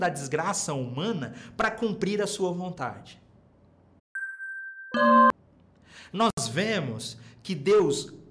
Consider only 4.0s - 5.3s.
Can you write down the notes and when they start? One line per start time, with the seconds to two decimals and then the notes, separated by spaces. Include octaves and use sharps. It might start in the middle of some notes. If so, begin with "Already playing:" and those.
4.15 G6
4.94 A#3 C5 D5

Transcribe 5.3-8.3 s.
Nós vemos que Deus,